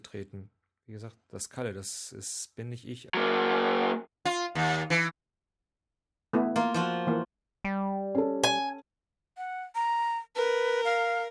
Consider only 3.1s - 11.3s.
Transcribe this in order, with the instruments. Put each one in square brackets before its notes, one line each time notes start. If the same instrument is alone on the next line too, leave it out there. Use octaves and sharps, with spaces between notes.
[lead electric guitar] F#3 A#3
[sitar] F4
D#2
E3
[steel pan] A3 B3 E4
[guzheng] A#3 F4
F3 F4 F#4
[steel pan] E3 A#3
[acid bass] G3
[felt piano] C#4 A4
[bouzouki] G#5
[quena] F#5
A#5
[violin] A#4 [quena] B4
[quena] F5